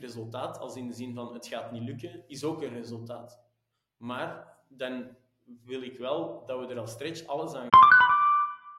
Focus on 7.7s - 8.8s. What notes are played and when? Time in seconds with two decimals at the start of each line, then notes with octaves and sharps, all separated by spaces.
7.74 C6
7.83 D6
7.92 F#6
8.00 B5
8.09 D6